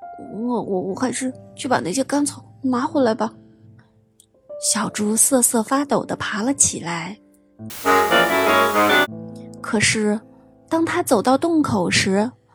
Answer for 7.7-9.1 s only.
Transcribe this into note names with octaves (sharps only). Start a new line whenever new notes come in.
F#2 G#3
E2 E3 F3 A#3 C#4 D5
F#2 A3 E4
F#2 G#3 A#3 C#4 E4 C#5
G#2
C3 F#3 B3 D4